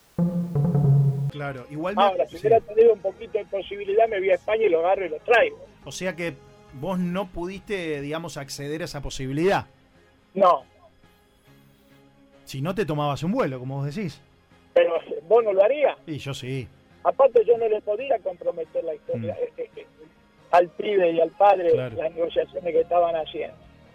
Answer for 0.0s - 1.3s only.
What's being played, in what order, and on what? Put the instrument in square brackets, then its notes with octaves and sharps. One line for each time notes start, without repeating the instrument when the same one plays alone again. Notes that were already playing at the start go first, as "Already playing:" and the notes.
[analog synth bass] F3
D3
F3
D3
C#3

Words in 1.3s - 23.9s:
Claro, igual Ahora, si hubiera tenido un poquito de posibilidad, me voy a España y lo agarro y lo traigo. O sea que vos no pudiste, digamos, acceder a esa posibilidad. No. Si no te tomabas un vuelo, como vos decís. Pero vos no lo harías. Y yo sí. Aparte yo no le podía comprometer la historia mm. al pibe y al padre las negociaciones que estaban haciendo.